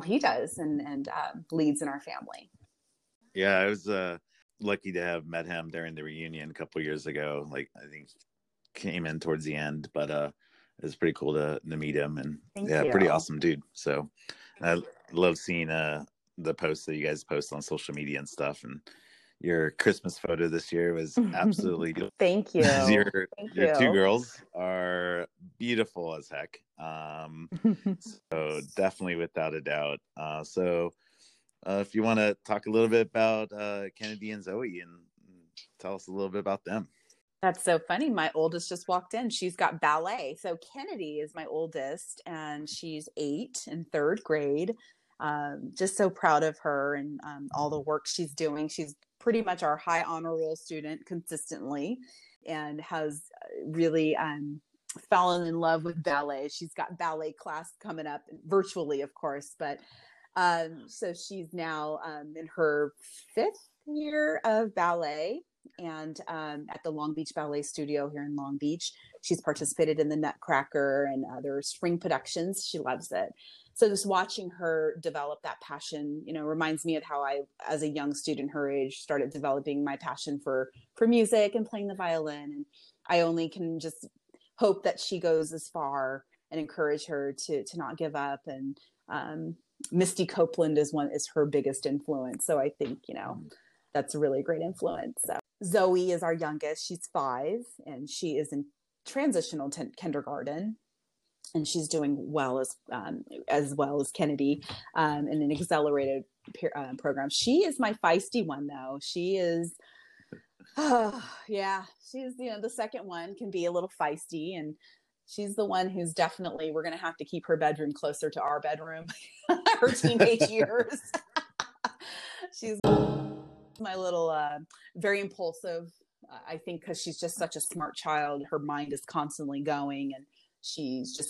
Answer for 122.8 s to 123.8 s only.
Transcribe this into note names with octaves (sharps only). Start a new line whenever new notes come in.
C#2 D#3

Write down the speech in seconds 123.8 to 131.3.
my little uh, very impulsive. I think because she's just such a smart child, her mind is constantly going and she just